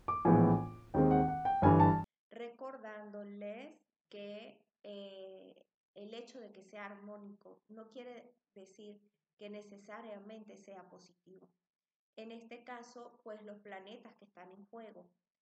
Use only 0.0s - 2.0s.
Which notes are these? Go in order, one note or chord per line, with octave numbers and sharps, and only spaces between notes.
D6
A#1 A2 E3 G#3 B3 G#5
D#2 D#3 G#3 C4 G5
F#5
F#5
G5
G1 G2 E3 G#5
A5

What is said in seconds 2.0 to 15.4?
recordándoles que eh, el hecho de que sea armónico no quiere decir que necesariamente sea positivo. En este caso, pues los planetas que están en juego